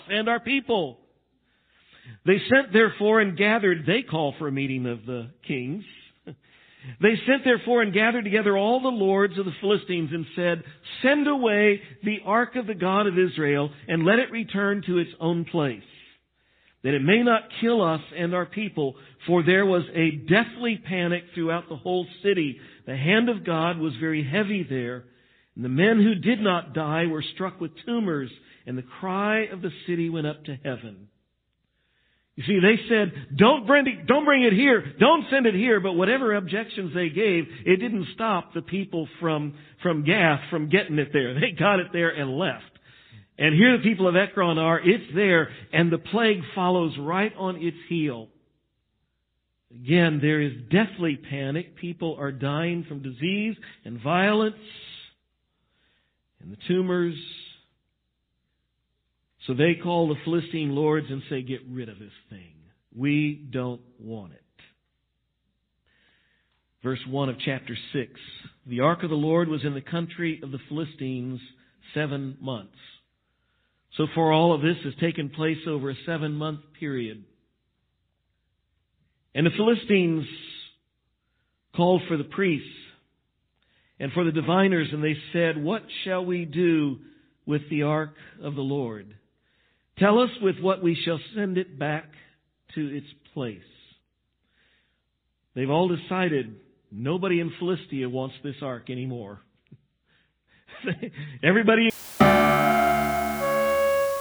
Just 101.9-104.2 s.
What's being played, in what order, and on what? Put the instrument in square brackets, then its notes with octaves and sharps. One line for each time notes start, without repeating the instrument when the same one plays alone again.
[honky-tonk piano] D2 [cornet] D5
[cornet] F5
C#5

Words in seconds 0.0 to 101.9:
and our people. They sent therefore and gathered, they call for a meeting of the kings. They sent therefore and gathered together all the lords of the Philistines and said, Send away the ark of the God of Israel and let it return to its own place that it may not kill us and our people, for there was a deathly panic throughout the whole city. The hand of God was very heavy there, and the men who did not die were struck with tumors, and the cry of the city went up to heaven. You see, they said, don't bring it, don't bring it here, don't send it here, but whatever objections they gave, it didn't stop the people from, from Gath from getting it there. They got it there and left. And here the people of Ekron are, it's there, and the plague follows right on its heel. Again, there is deathly panic. People are dying from disease and violence and the tumors. So they call the Philistine lords and say, get rid of this thing. We don't want it. Verse 1 of chapter 6. The ark of the Lord was in the country of the Philistines seven months. So for all of this has taken place over a seven month period. And the Philistines called for the priests and for the diviners and they said, what shall we do with the ark of the Lord. Tell us with what we shall send it back to its place. They've all decided nobody in Philistia wants this ark anymore. Everybody